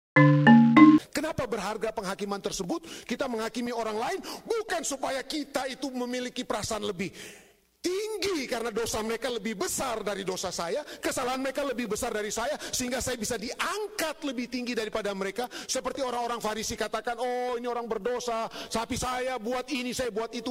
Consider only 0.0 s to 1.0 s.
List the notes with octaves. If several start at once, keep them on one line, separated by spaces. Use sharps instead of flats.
D3 D4
A#3
D4 D#4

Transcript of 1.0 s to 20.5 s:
Kenapa berharga penghakiman tersebut? Kita menghakimi orang lain bukan supaya kita itu memiliki perasaan lebih tinggi karena dosa mereka lebih besar dari dosa saya, kesalahan mereka lebih besar dari saya, sehingga saya bisa diangkat lebih tinggi daripada mereka. Seperti orang-orang Farisi katakan, oh ini orang berdosa, tapi saya buat ini, saya buat itu,